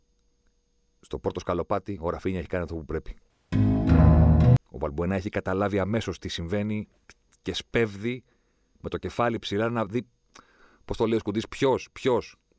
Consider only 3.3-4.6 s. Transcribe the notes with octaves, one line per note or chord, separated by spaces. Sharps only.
G#1
A1 D#2
B2 F#3